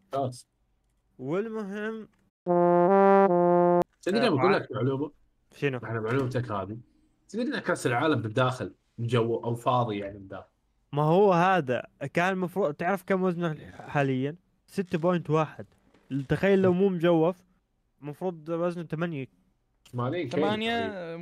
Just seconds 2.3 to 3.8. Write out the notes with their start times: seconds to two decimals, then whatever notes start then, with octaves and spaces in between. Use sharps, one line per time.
2.47 F3
2.88 G3
3.28 F3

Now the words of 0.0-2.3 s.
خلاص. والمهم